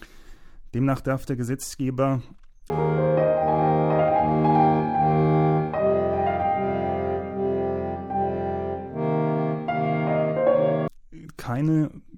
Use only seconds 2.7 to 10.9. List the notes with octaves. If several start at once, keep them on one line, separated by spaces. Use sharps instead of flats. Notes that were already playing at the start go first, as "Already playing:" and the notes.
Already playing: D#2 D#3 A#3 G#4
A#4
C5
D#5
D#2 D#3 A#3 G5
G#5
G5
D#5
F5
G5
D#2 D#3 A#3 G#5
G#5
G5
D#2 D#3 A#3 G5
F2 C3 G3 D#5
G5
F5
G5
F2 C3 G3
F2 C3 G3
F2 C3 G3 G5
C3 D#3 A#3
C3 D#3 A#3 F5
D#5
C5
C3 D#3 A#3 C#5